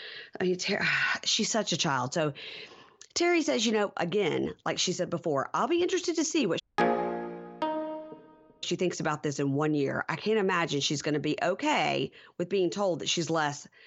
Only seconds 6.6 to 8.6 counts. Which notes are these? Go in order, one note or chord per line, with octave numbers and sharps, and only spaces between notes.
A#1 A#2 F3 G#4
D#4